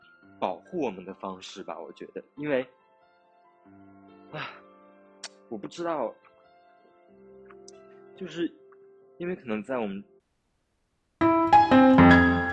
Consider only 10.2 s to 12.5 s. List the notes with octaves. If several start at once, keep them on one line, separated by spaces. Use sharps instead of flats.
E4
G#5
C4
F2
G#6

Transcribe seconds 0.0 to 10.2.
保护我们的方式吧？我觉得，因为啊，我不知道，就是因为可能在我们